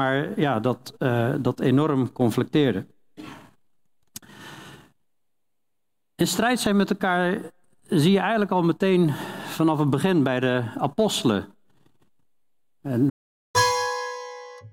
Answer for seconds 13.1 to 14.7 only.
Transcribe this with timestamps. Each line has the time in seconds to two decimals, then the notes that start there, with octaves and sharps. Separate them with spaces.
13.55 B4 C#5 G#5 C6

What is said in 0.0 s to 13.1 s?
maar ja, dat, uh, dat enorm conflicteerde. In strijd zijn met elkaar zie je eigenlijk al meteen vanaf het begin bij de apostelen. En